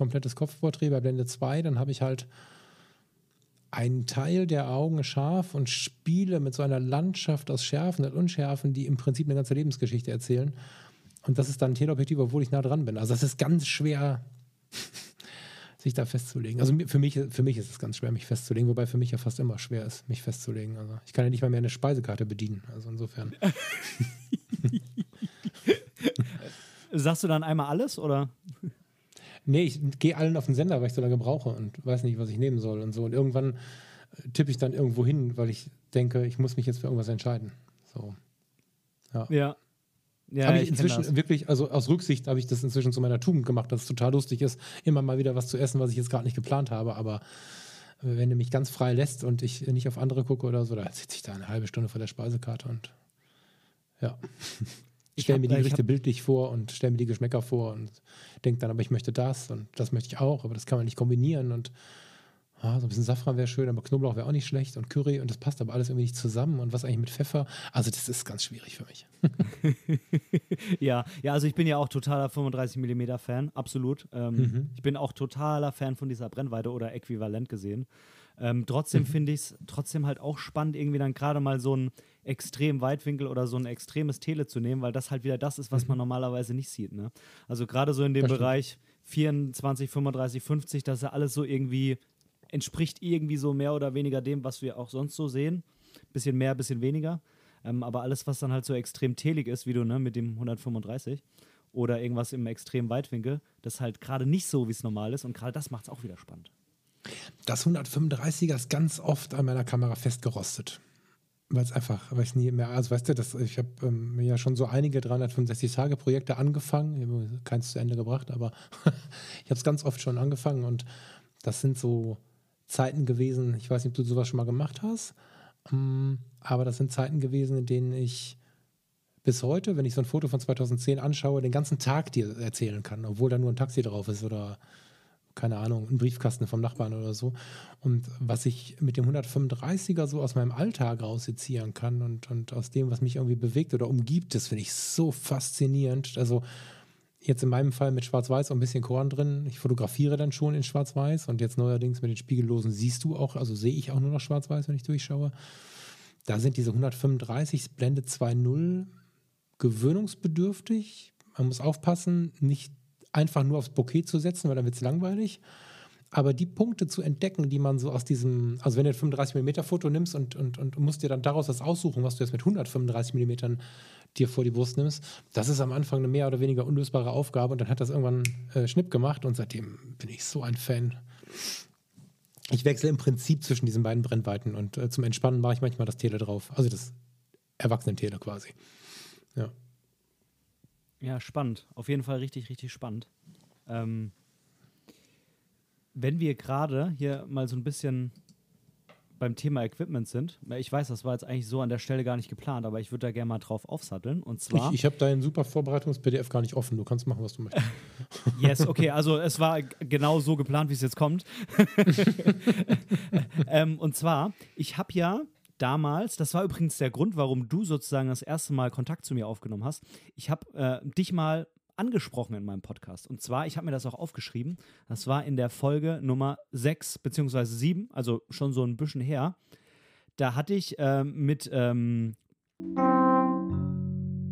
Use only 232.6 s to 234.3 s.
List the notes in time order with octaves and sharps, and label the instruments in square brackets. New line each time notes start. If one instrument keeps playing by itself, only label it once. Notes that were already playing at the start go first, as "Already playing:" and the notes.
Already playing: [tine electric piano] F#3 C#4 E4
[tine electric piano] F#3 C#4 E4 [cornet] C4
[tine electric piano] F#2 C#3 F#3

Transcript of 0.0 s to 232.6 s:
komplettes Kopfporträt bei Blende 2, dann habe ich halt einen Teil der Augen scharf und spiele mit so einer Landschaft aus Schärfen und Unschärfen, die im Prinzip eine ganze Lebensgeschichte erzählen. Und das ist dann ein Teleobjektiv, obwohl ich nah dran bin. Also das ist ganz schwer, sich da festzulegen. Also für mich, für mich ist es ganz schwer, mich festzulegen, wobei für mich ja fast immer schwer ist, mich festzulegen. Also ich kann ja nicht mal mehr eine Speisekarte bedienen. Also insofern. Sagst du dann einmal alles oder? Nee, ich gehe allen auf den Sender, weil ich so lange brauche und weiß nicht, was ich nehmen soll und so. Und irgendwann äh, tippe ich dann irgendwo hin, weil ich denke, ich muss mich jetzt für irgendwas entscheiden. So. Ja. Ja, habe ich, ich inzwischen wirklich, also aus Rücksicht habe ich das inzwischen zu meiner Tugend gemacht, dass es total lustig ist, immer mal wieder was zu essen, was ich jetzt gerade nicht geplant habe. Aber äh, wenn du mich ganz frei lässt und ich nicht auf andere gucke oder so, dann sitze ich da eine halbe Stunde vor der Speisekarte und ja. Ich stelle mir die ich Gerichte bildlich vor und stelle mir die Geschmäcker vor und denke dann, aber ich möchte das und das möchte ich auch, aber das kann man nicht kombinieren und ah, so ein bisschen Safran wäre schön, aber Knoblauch wäre auch nicht schlecht und Curry und das passt aber alles irgendwie nicht zusammen und was eigentlich mit Pfeffer. Also das ist ganz schwierig für mich. Ja, ja, also ich bin ja auch totaler 35 mm Fan, absolut. Ähm, Mhm. Ich bin auch totaler Fan von dieser Brennweite oder äquivalent gesehen. Ähm, trotzdem Mhm. finde ich es trotzdem halt auch spannend, irgendwie dann gerade mal so einen extrem Weitwinkel oder so ein extremes Tele zu nehmen, weil das halt wieder das ist, was man normalerweise nicht sieht. Ne? Also gerade so in dem Mhm. Das. Bereich 24, 35, 50, das ist ja alles so irgendwie, entspricht irgendwie so mehr oder weniger dem, was wir auch sonst so sehen. Bisschen mehr, bisschen weniger. Ähm, aber alles, was dann halt so extrem telig ist, wie du ne, mit dem 135 oder irgendwas im extrem Weitwinkel, das ist halt gerade nicht so, wie es normal ist. Und gerade das macht es auch wieder spannend. Das 135er ist ganz oft an meiner Kamera festgerostet. Weil es einfach, weil ich nie mehr, also weißt du, das, ich habe ähm, ja schon so einige 365-Tage-Projekte angefangen, keins zu Ende gebracht, aber ich habe es ganz oft schon angefangen und das sind so Zeiten gewesen, ich weiß nicht, ob du sowas schon mal gemacht hast, ähm, aber das sind Zeiten gewesen, in denen ich bis heute, wenn ich so ein Foto von 2010 anschaue, den ganzen Tag dir erzählen kann, obwohl da nur ein Taxi drauf ist oder keine Ahnung, ein Briefkasten vom Nachbarn oder so. Und was ich mit dem 135er so aus meinem Alltag raussezieren kann und, und aus dem, was mich irgendwie bewegt oder umgibt, das finde ich so faszinierend. Also jetzt in meinem Fall mit Schwarz-Weiß auch ein bisschen Korn drin. Ich fotografiere dann schon in Schwarz-Weiß und jetzt neuerdings mit den Spiegellosen siehst du auch, also sehe ich auch nur noch Schwarz-Weiß, wenn ich durchschaue. Da sind diese 135 Blende 2.0 gewöhnungsbedürftig. Man muss aufpassen, nicht einfach nur aufs Bouquet zu setzen, weil dann wird es langweilig. Aber die Punkte zu entdecken, die man so aus diesem, also wenn du ein 35 mm Foto nimmst und, und, und musst dir dann daraus was aussuchen, was du jetzt mit 135 mm dir vor die Brust nimmst, das ist am Anfang eine mehr oder weniger unlösbare Aufgabe und dann hat das irgendwann äh, Schnipp gemacht und seitdem bin ich so ein Fan. ich wechsle im Prinzip zwischen diesen beiden Brennweiten und äh, zum Entspannen mache ich manchmal das Tele drauf. Also das Erwachsenen-Tele quasi. Ja. Ja, spannend. Auf jeden Fall richtig, richtig spannend. Ähm, wenn wir gerade hier mal so ein bisschen beim Thema Equipment sind, ich weiß, das war jetzt eigentlich so an der Stelle gar nicht geplant, aber ich würde da gerne mal drauf aufsatteln. Und zwar. Ich, ich habe dein super Vorbereitungs-PDF gar nicht offen. Du kannst machen, was du möchtest. yes, okay, also es war genau so geplant, wie es jetzt kommt. ähm, und zwar, ich habe ja damals, das war übrigens der Grund, warum du sozusagen das erste Mal Kontakt zu mir aufgenommen hast. Ich habe äh, dich mal angesprochen in meinem Podcast. Und zwar, ich habe mir das auch aufgeschrieben, das war in der Folge Nummer 6 bzw. 7, also schon so ein bisschen her. Da hatte ich ähm, mit ähm,